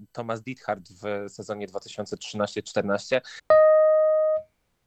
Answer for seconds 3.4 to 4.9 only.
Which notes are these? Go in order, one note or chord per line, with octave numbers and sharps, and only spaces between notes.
D#5